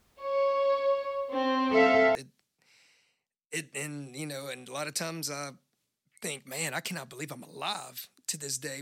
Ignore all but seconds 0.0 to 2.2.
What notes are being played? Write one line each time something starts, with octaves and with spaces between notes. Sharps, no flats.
C#5
C4
A4 E5 F5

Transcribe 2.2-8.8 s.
It it and you know, and a lot of times I think, man, I cannot believe I'm alive to this day.